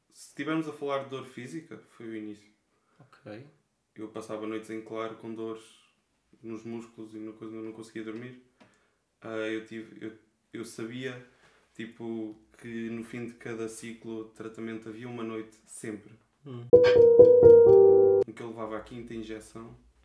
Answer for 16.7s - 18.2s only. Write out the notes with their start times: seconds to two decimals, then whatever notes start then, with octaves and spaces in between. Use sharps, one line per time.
16.73 B4
16.96 A#4
17.19 B4
17.43 A#4
17.66 G4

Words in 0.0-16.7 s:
Se estivermos a falar de dor física, foi o início. Ok. Eu passava noites em claro com dores nos músculos e eu não conseguia dormir. Uh, eu, tive, eu, eu sabia tipo, que no fim de cada ciclo de tratamento havia uma noite sempre hum.